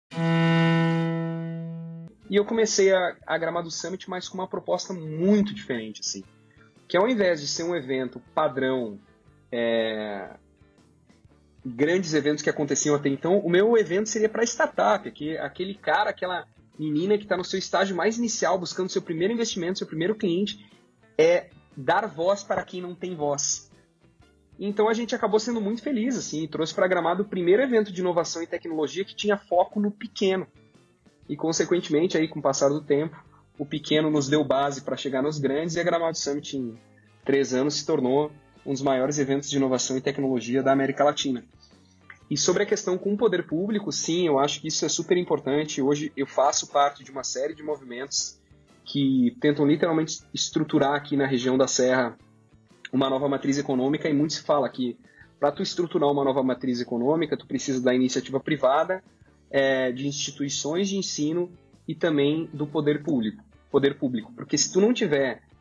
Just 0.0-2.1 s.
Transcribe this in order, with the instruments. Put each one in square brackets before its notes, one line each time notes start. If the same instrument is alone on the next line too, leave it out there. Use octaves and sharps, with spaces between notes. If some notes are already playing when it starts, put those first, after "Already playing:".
[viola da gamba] E3